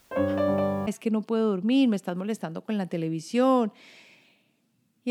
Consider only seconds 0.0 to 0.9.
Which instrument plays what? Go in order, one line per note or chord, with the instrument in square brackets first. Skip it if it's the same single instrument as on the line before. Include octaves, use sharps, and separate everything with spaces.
[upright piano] C5
[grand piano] G2 [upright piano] C#5
[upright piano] D5
[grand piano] D3 G3
[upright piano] D5